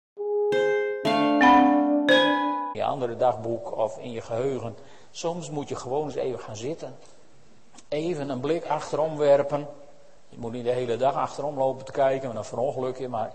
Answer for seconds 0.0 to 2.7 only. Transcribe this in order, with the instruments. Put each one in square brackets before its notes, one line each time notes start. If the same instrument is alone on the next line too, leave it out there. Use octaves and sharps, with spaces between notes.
[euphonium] G#4
[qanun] C5
[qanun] A3 F5 [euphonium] D4
[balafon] C4 F#5 B5
[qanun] B4 G#5 [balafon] C5